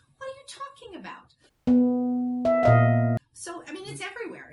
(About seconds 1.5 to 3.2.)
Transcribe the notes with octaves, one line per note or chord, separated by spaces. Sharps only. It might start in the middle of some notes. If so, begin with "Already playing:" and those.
B3
E5
A#2 D#5 F5